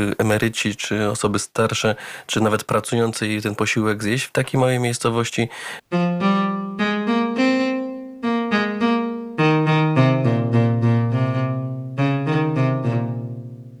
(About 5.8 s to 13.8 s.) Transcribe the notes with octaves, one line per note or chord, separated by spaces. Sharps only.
F3
G3
G#3
A#3
C4
A#3
G#3
A#3
D#3
D#3
C3
A#2
A#2
A#2
C3
C#3
D#3
C3
A#2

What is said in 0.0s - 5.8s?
emeryci, czy osoby starsze, czy nawet pracujące i ten posiłek zjeść. W takiej małej miejscowości,